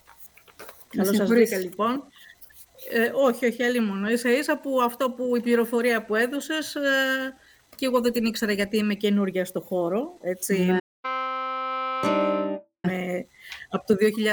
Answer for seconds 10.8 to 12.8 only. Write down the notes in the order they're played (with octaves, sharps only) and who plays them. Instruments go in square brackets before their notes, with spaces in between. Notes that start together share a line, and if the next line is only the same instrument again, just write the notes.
[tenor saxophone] C4
[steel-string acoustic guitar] G3 D4 D#4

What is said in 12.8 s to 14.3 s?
με από το